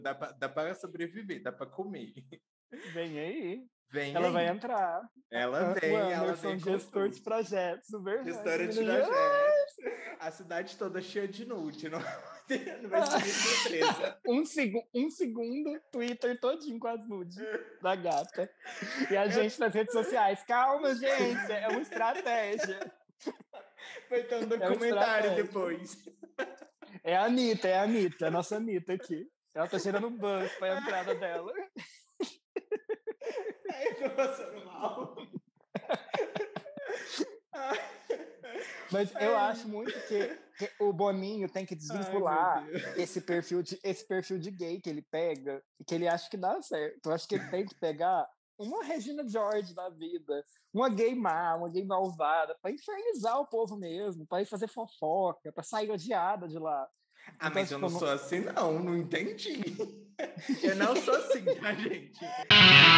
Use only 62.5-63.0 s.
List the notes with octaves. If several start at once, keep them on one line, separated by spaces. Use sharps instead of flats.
G#3
F#3
C#3
E3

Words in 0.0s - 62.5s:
Dá pra, dá pra sobreviver, dá pra comer. Vem aí. Vem ela aí. vai entrar. Ela vem, ela vem. gestor de projetos, verdade. Gestora de projetos. A cidade toda cheia de nude, não, não vai ser surpresa. um, seg um segundo, Twitter todinho com as nudes da gata. E a gente nas redes sociais, calma, gente, é uma estratégia. Vai ter um documentário é depois. É a Anitta, é a Anitta, a nossa Anitta aqui. Ela tá cheirando um buzz pra entrada dela. Aí tô passando mal. Mas eu acho muito que, que, o Boninho tem que desvincular Ai, esse perfil de esse perfil de gay que ele pega e que ele acha que dá certo. Eu acho que ele tem que pegar uma Regina George da vida, uma gay má, uma gay malvada, para infernizar o povo mesmo, para ir fazer fofoca, para sair odiada de lá. Ah, então, mas eu não sou assim, não, não entendi. Eu não sou assim, tá, gente?